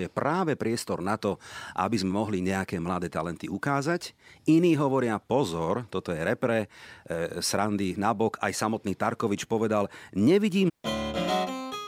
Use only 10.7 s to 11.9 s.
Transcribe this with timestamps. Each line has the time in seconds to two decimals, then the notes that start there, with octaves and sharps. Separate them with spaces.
10.84 D2 A2 B4 C6
11.14 A2 D3 F3
11.27 F#3 G#3 C#4 E4 F#4
11.47 C4
11.72 G#4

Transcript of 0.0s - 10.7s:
je práve priestor na to, aby sme mohli nejaké mladé talenty ukázať. Iní hovoria pozor, toto je repre, e, srandy nabok, aj samotný Tarkovič povedal, nevidím